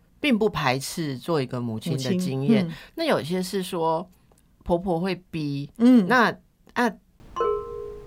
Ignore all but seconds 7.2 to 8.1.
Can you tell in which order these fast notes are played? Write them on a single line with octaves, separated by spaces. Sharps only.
C6 A#4 G#4